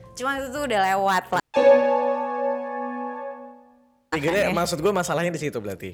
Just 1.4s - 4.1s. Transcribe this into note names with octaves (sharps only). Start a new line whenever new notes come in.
B3 C#5 D5 G#5 A5